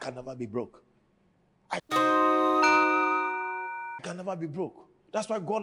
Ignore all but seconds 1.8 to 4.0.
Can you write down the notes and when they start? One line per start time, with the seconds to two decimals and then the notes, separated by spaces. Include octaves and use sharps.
1.91 D#4 F#4 C5 D#6
2.62 A#5 F#6 D7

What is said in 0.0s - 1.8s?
can never be broke. I